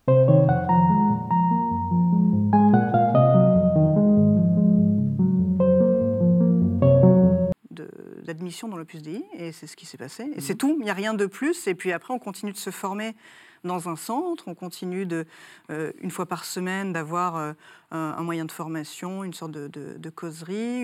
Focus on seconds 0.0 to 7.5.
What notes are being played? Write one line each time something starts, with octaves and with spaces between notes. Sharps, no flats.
C3 C5
D#3 C#5
F2 F#5
F3 A#5
G#3
A#2
F3 A#5
A#3
F#2
F3
G#3
G#2
G#3 G#5
A#2 F#5
A#2 F5
C3 D#5
F#3
F2
D#3
G#3
G#2
F3
G#3
G#2
C#3
F#3
F2
F#3 C5
A#3
G#2
F3
A#3
F#2
C3 C#5
F#3
F2